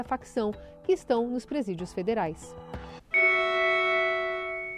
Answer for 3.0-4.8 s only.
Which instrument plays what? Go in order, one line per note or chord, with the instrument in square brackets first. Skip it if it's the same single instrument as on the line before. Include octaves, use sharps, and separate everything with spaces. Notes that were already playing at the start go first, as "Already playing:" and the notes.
[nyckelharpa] F#4 E5 [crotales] C#7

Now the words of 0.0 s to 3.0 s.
facção, que estão nos presídios federais.